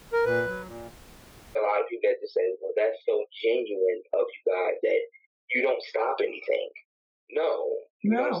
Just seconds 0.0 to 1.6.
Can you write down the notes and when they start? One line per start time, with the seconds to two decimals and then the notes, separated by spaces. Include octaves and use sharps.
0.13 A#4
0.25 A#2 B4
0.47 F#3
0.67 A#2